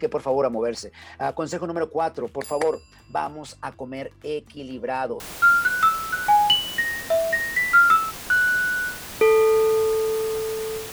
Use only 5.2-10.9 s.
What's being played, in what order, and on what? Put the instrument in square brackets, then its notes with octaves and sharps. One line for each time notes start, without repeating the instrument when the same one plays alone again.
[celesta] F6
F#6
E6
F#6
G#5
F#7
A#6
E5
A#6
B6
F6
E6
[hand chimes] F#6
A4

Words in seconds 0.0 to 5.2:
que por favor a moverse. Ah, consejo número cuatro, por favor, vamos a comer equilibrado,